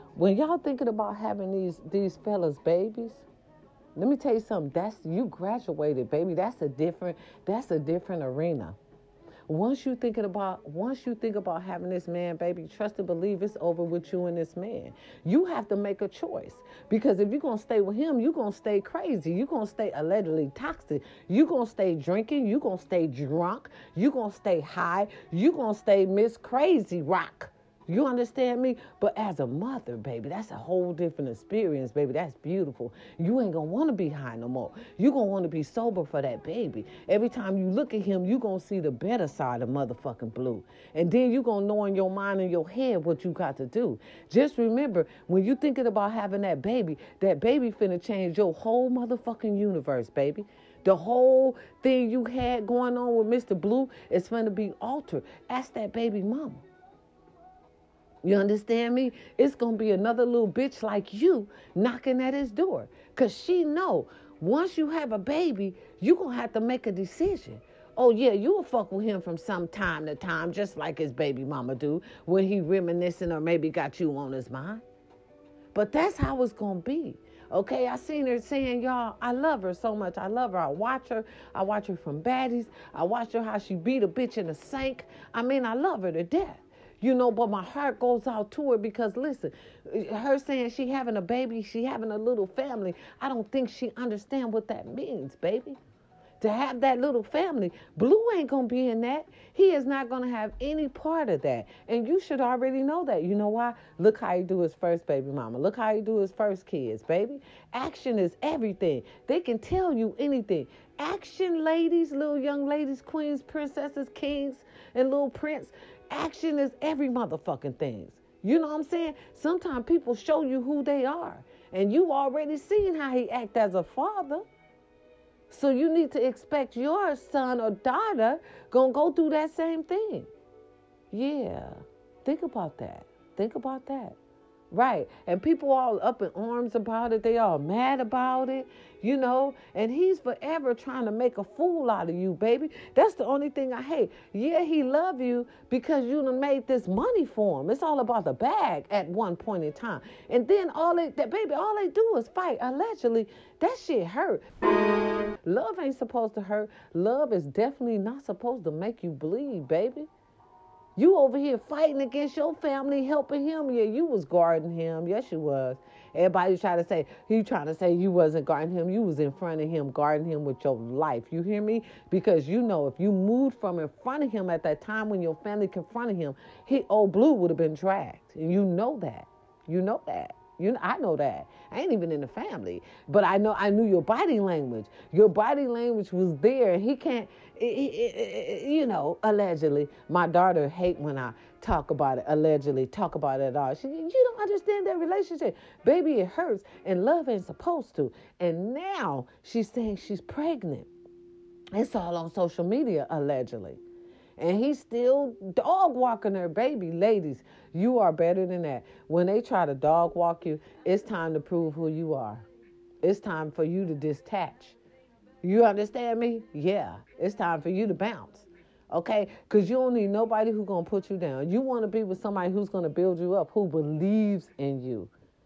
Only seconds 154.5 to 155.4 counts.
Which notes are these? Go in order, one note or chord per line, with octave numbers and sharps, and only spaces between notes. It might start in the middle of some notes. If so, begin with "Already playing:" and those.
G#3 A3 E4 F#4 G4 D#5 C6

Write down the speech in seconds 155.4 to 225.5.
Love ain't supposed to hurt. Love is definitely not supposed to make you bleed, baby. You over here fighting against your family, helping him. Yeah, you was guarding him. Yes, you was. Everybody try to say, he trying to say you wasn't guarding him. You was in front of him, guarding him with your life. You hear me? Because you know if you moved from in front of him at that time when your family confronted him, he old blue would have been dragged. And you know that. You know that. You know, I know that. I ain't even in the family, but I know I knew your body language. Your body language was there. He can't, you know. Allegedly, my daughter hate when I talk about it. Allegedly, talk about it at all. She, you don't understand that relationship, baby. It hurts, and love ain't supposed to. And now she's saying she's pregnant. It's all on social media, allegedly and he's still dog walking her baby. Ladies, you are better than that. When they try to dog walk you, it's time to prove who you are. It's time for you to detach. You understand me? Yeah. It's time for you to bounce. Okay? Because you don't need nobody who's to put you down. You want to be with somebody who's to build you up, who believes in you.